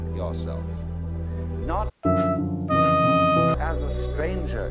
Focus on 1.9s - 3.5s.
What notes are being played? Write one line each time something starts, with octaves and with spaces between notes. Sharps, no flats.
F#2 D3 F3 E5
F#2 D3 F3
F2 C#3 E3 D#5
F2 C#3 E3
C3 E3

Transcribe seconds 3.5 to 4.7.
as a stranger